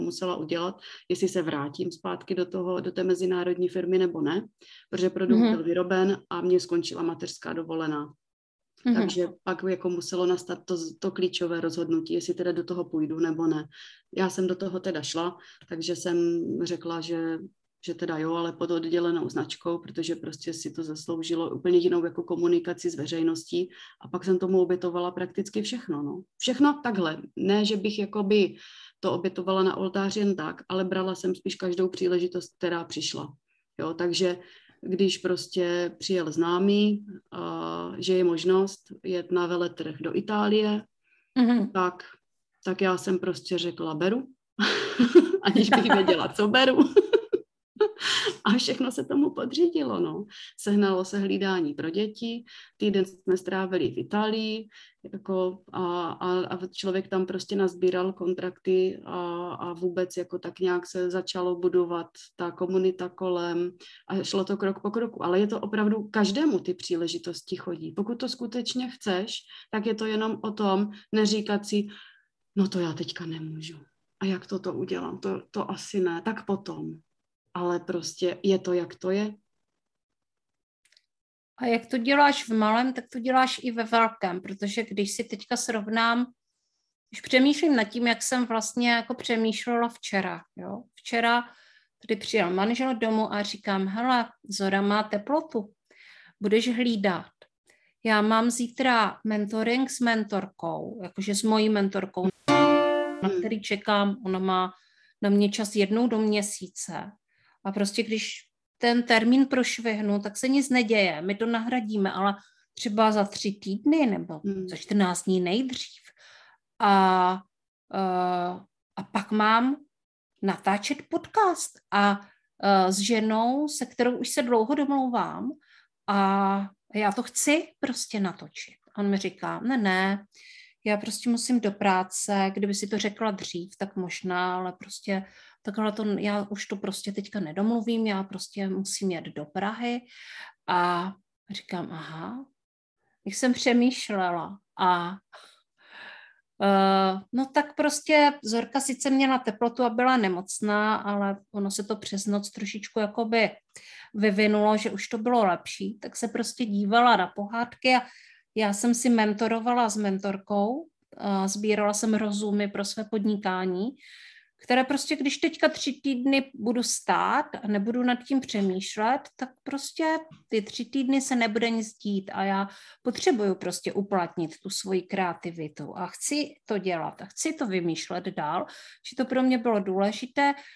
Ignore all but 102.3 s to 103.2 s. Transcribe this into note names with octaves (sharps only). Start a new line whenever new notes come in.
D4 F4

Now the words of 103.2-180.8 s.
na mhm. který čekám, ona má na mě čas jednou do měsíce a prostě když ten termín prošvihnu, tak se nic neděje, my to nahradíme, ale třeba za tři týdny nebo hmm. za 14 dní nejdřív. A, uh, a pak mám natáčet podcast a uh, s ženou, se kterou už se dlouho domlouvám a já to chci prostě natočit. On mi říká, ne, ne, já prostě musím do práce, kdyby si to řekla dřív, tak možná, ale prostě takhle to, já už to prostě teďka nedomluvím, já prostě musím jet do Prahy a říkám, aha, jak jsem přemýšlela a Uh, no tak prostě Zorka sice měla teplotu a byla nemocná, ale ono se to přes noc trošičku jakoby vyvinulo, že už to bylo lepší, tak se prostě dívala na pohádky a já jsem si mentorovala s mentorkou, sbírala jsem rozumy pro své podnikání, které prostě, když teďka tři týdny budu stát a nebudu nad tím přemýšlet, tak prostě ty tři týdny se nebude nic dít a já potřebuju prostě uplatnit tu svoji kreativitu a chci to dělat a chci to vymýšlet dál, že to pro mě bylo důležité.